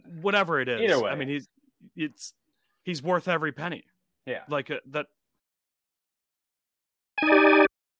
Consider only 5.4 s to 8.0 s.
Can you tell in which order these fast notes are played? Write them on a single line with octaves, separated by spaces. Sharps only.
G#5 D#4 D5 G4